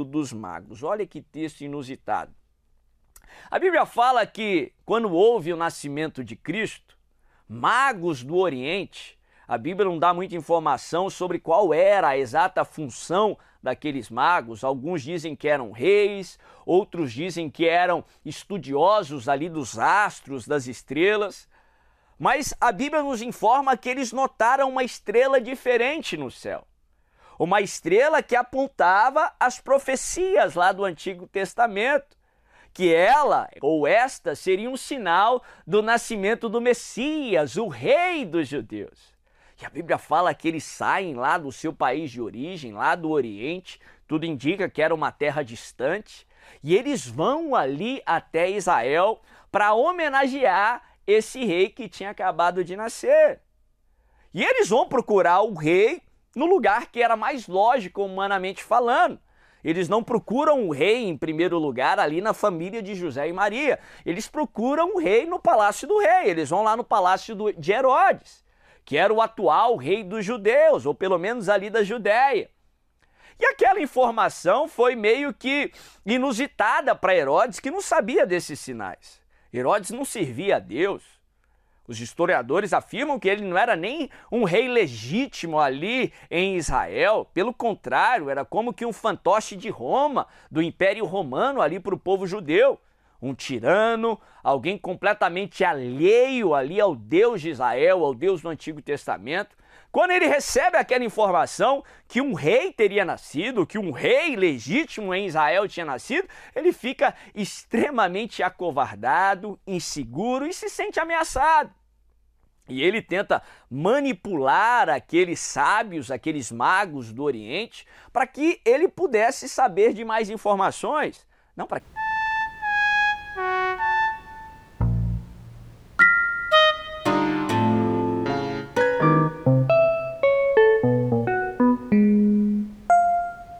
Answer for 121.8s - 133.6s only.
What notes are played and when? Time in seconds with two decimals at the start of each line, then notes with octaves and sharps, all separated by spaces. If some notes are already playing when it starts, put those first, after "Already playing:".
121.98 A5
122.63 G#5
123.37 F#4
123.79 A5
124.81 A#1
125.99 F6 A#6 B6
126.52 D#5
127.05 D3 G3 D4 D#4 F4 C6
127.49 F2 A2 A3
128.26 C#3 F5
128.76 C#4 B4 A#5 G#6
129.00 E1 D#3 D6
129.46 C3
129.70 E5
130.23 C#5
130.57 A4
130.83 B2
131.12 A#2
131.27 F#4
131.60 B3
131.92 G#3
132.90 F5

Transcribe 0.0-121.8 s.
dos magos. Olha que texto inusitado. A Bíblia fala que quando houve o nascimento de Cristo, magos do Oriente a Bíblia não dá muita informação sobre qual era a exata função daqueles magos. Alguns dizem que eram reis, outros dizem que eram estudiosos ali dos astros, das estrelas. Mas a Bíblia nos informa que eles notaram uma estrela diferente no céu. Uma estrela que apontava as profecias lá do Antigo Testamento que ela ou esta seria um sinal do nascimento do Messias, o rei dos judeus. E a Bíblia fala que eles saem lá do seu país de origem, lá do Oriente, tudo indica que era uma terra distante, e eles vão ali até Israel para homenagear esse rei que tinha acabado de nascer. E eles vão procurar o rei no lugar que era mais lógico, humanamente falando. Eles não procuram o rei em primeiro lugar ali na família de José e Maria. Eles procuram o rei no palácio do rei. Eles vão lá no palácio de Herodes que era o atual rei dos judeus, ou pelo menos ali da Judéia. E aquela informação foi meio que inusitada para Herodes, que não sabia desses sinais. Herodes não servia a Deus. Os historiadores afirmam que ele não era nem um rei legítimo ali em Israel, pelo contrário, era como que um fantoche de Roma, do Império Romano ali para o povo judeu um tirano, alguém completamente alheio ali ao Deus de Israel, ao Deus do Antigo Testamento. Quando ele recebe aquela informação que um rei teria nascido, que um rei legítimo em Israel tinha nascido, ele fica extremamente acovardado, inseguro e se sente ameaçado. E ele tenta manipular aqueles sábios, aqueles magos do Oriente, para que ele pudesse saber de mais informações. Não para